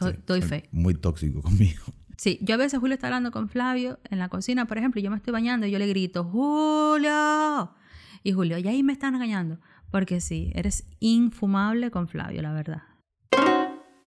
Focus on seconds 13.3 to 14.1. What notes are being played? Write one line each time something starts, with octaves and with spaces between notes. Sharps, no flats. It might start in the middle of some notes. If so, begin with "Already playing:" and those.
C#4 D#4 F#4 C5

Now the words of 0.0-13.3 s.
Doy, sí, fe. Muy tóxico con mi hijo. Sí, yo a veces Julio está hablando con Flavio en la cocina, por ejemplo, y yo me estoy bañando y yo le grito, Julio. Y Julio, y ahí me están engañando. Porque sí, eres infumable con Flavio, la verdad.